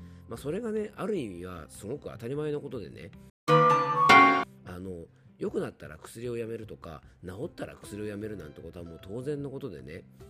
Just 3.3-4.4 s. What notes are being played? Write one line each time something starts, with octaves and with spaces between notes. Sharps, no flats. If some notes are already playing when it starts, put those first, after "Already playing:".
D#3 A#3 B4 D6
C#3 A5
C#6
G#3 C#4 F#4 F5 G5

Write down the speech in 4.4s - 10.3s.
あの良くなったら薬をやめるとか治ったら薬をやめるなんてことはもう当然のことでね